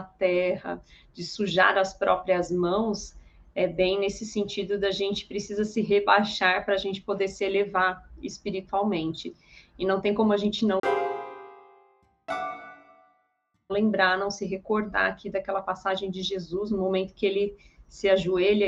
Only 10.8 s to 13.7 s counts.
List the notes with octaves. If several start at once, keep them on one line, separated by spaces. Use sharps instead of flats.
G4 G#4 C5 F5 B5
E5 F#5 D6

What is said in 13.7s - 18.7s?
lembrar, não se recordar aqui daquela passagem de Jesus, no momento que ele se ajoelha